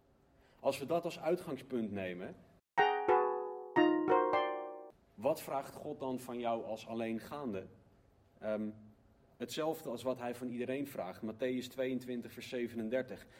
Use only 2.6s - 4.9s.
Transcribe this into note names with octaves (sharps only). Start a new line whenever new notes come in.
G#4 F#5 G5 A#5
F#4 G#4 B4 A5
D#4 F4 A#5
F#4 A#4 C5
D5 G5 C6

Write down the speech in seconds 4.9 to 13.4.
wat vraagt God dan van jou als alleengaande? Um, hetzelfde als wat hij van iedereen vraagt. Matthäus 22, vers 37.